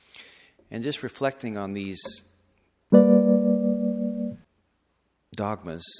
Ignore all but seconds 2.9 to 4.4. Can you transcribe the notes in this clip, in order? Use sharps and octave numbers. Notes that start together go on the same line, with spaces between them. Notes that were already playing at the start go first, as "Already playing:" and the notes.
G3 A#3 B4 D5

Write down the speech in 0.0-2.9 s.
And just reflecting on these